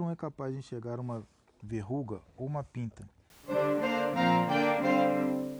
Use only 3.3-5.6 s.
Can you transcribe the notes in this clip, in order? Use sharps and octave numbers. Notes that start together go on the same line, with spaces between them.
D3 G3 D4 C5
D3 A#3 D4 C5 F5
A#2 F3 C4 F5 A#5
D3 A#3 D4 D5 G5
D3 G3 C4 C5 F5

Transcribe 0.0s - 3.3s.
um é capaz de enxergar uma verruga ou uma pinta.